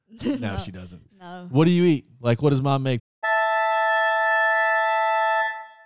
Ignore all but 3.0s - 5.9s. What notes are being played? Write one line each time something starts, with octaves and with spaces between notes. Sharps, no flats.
E5 A5